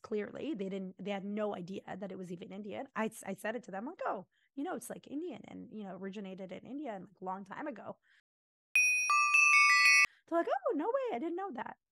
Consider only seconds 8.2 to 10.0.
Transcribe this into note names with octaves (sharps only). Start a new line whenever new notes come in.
D#7
D6
E7
C#7
B6
D#7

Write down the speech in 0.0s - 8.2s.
Clearly, they didn't. They had no idea that it was even Indian. I I said it to them like, oh, you know, it's like Indian and you know originated in India and like a long time ago.